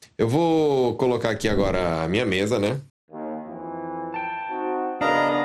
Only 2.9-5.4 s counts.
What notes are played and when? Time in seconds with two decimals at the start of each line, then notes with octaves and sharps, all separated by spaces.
3.12 D#2
3.47 F2 E3
4.14 G5 A5
4.50 C4 D#4 F#4
5.01 C#3 B3 D4 A#4 D#5 F5 A#5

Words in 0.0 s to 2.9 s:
eu vou colocar aqui agora a minha mesa, né?